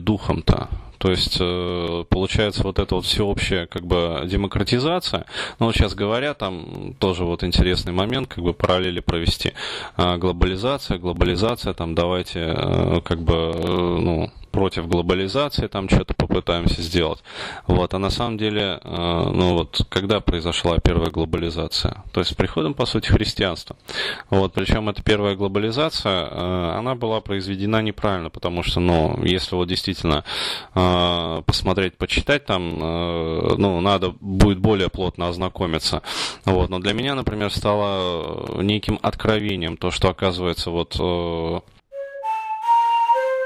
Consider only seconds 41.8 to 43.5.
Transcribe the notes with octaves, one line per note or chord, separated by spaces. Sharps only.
C#5
A5
A#5
C5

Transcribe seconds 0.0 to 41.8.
духом-то, то есть э, получается вот эта вот всеобщая как бы демократизация. Ну вот сейчас говорят, там тоже вот интересный момент, как бы параллели провести. А, глобализация, глобализация, там давайте э, как бы, э, ну, против глобализации, там что-то попытаемся сделать. Вот. А на самом деле, э, ну вот, когда произошла первая глобализация? То есть с приходом, по сути, христианства. Вот. Причем эта первая глобализация, э, она была произведена неправильно, потому что, ну, если вот действительно э, посмотреть, почитать там, ну, надо будет более плотно ознакомиться. Вот. Но для меня, например, стало неким откровением то, что оказывается вот